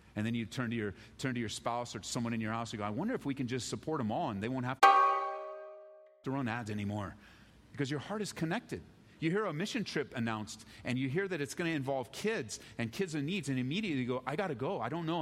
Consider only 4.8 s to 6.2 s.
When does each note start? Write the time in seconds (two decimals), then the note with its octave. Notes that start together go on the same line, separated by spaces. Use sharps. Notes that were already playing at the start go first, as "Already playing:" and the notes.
4.83 G4 C#5 D#5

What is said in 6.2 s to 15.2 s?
to run ads anymore. Because your heart is connected you hear a mission trip announced and you hear that it's going to involve kids and kids in needs and immediately you go i got to go i don't know